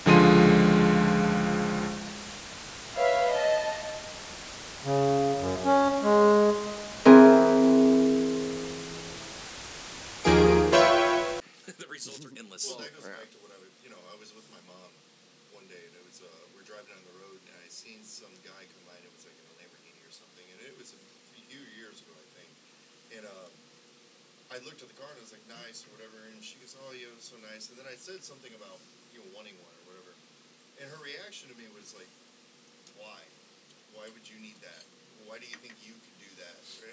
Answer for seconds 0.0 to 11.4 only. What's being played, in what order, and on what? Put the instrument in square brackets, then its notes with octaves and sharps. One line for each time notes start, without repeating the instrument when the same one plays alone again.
[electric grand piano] C#2 D3 F3 G#3 C6 D#7
[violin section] B4 C#5 E5 F5
D#5 A5
[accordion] C#3
F#2
C#4
G#3
[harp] E3 C4 G#4 A#4
[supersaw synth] D#2 D#3 F3 A#3 G#4 D7
F4 B4 C#5 E5 G5 C#6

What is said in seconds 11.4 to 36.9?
the results are endless. Well, that goes Yeah. back to what I would you know, I was with my mom one day, and it was uh, we're driving down the road, and I seen some guy come by, and it was like in a Lamborghini or something, and it was a few years ago, I think, and uh, I looked at the car and I was like, nice or whatever, and she goes, oh yeah, it was so nice, and then I said something about you know wanting one or whatever, and her reaction to me was like, why? Why would you need that? Why do you think you could do that?